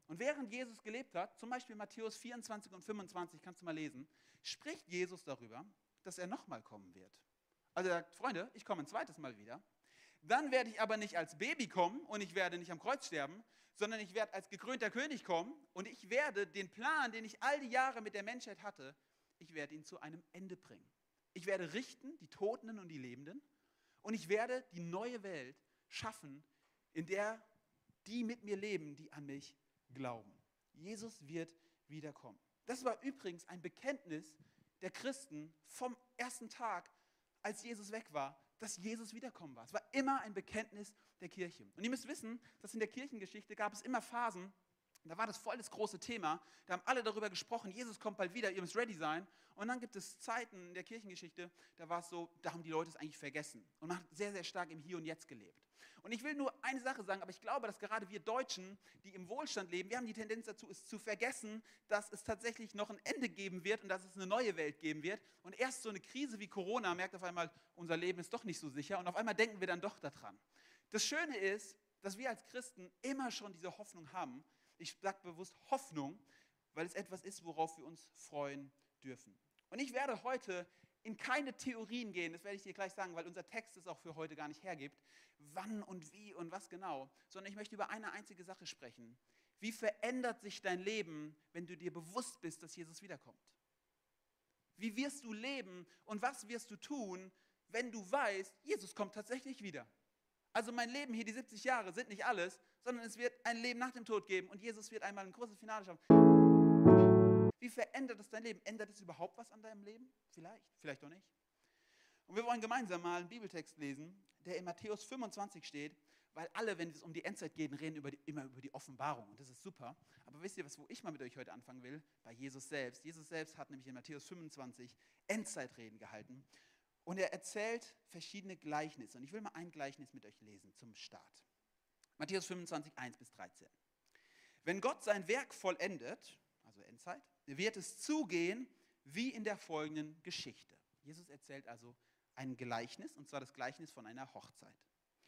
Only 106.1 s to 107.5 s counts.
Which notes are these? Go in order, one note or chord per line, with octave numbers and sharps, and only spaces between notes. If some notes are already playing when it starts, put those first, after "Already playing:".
Already playing: E3 A3 C#4 G#4
A2 F#3 A3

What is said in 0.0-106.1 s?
Und während Jesus gelebt hat, zum Beispiel Matthäus 24 und 25, kannst du mal lesen, spricht Jesus darüber, dass er nochmal kommen wird. Also er sagt, Freunde, ich komme ein zweites Mal wieder. Dann werde ich aber nicht als Baby kommen und ich werde nicht am Kreuz sterben, sondern ich werde als gekrönter König kommen und ich werde den Plan, den ich all die Jahre mit der Menschheit hatte, ich werde ihn zu einem Ende bringen. Ich werde richten, die Toten und die Lebenden, und ich werde die neue Welt schaffen, in der die mit mir leben, die an mich glauben. Jesus wird wiederkommen. Das war übrigens ein Bekenntnis der Christen vom ersten Tag als Jesus weg war, dass Jesus wiederkommen war. Es war immer ein Bekenntnis der Kirche. Und ihr müsst wissen, dass in der Kirchengeschichte gab es immer Phasen, da war das voll das große Thema. Da haben alle darüber gesprochen, Jesus kommt bald wieder, ihr müsst ready sein. Und dann gibt es Zeiten in der Kirchengeschichte, da war es so, da haben die Leute es eigentlich vergessen. Und man hat sehr, sehr stark im Hier und Jetzt gelebt. Und ich will nur eine Sache sagen, aber ich glaube, dass gerade wir Deutschen, die im Wohlstand leben, wir haben die Tendenz dazu, es zu vergessen, dass es tatsächlich noch ein Ende geben wird und dass es eine neue Welt geben wird. Und erst so eine Krise wie Corona merkt auf einmal, unser Leben ist doch nicht so sicher. Und auf einmal denken wir dann doch daran. Das Schöne ist, dass wir als Christen immer schon diese Hoffnung haben. Ich sage bewusst Hoffnung, weil es etwas ist, worauf wir uns freuen dürfen. Und ich werde heute in keine Theorien gehen, das werde ich dir gleich sagen, weil unser Text es auch für heute gar nicht hergibt, wann und wie und was genau, sondern ich möchte über eine einzige Sache sprechen. Wie verändert sich dein Leben, wenn du dir bewusst bist, dass Jesus wiederkommt? Wie wirst du leben und was wirst du tun, wenn du weißt, Jesus kommt tatsächlich wieder? Also mein Leben hier, die 70 Jahre, sind nicht alles, sondern es wird ein Leben nach dem Tod geben und Jesus wird einmal ein großes Finale schaffen.